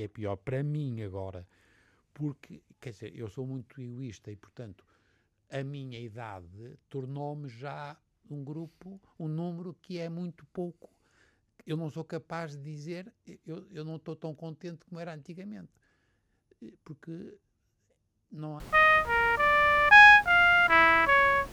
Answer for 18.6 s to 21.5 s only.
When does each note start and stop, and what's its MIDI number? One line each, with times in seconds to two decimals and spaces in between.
18.74 19.01 75
19.08 19.34 70
19.37 19.86 74
19.91 20.17 80
20.27 20.66 77
20.69 21.06 64
21.07 21.41 73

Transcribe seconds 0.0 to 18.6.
é pior para mim agora, porque, quer dizer, eu sou muito egoísta e, portanto, a minha idade tornou-me já um grupo, um número que é muito pouco. Eu não sou capaz de dizer, eu, eu não estou tão contente como era antigamente, porque não